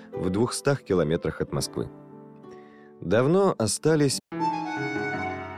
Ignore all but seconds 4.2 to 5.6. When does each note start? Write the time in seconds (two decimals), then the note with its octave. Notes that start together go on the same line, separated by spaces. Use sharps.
4.32 E3
4.39 D#3 A5
4.52 G#5
4.64 F#5
4.77 C#3
4.96 G#2
5.13 F#2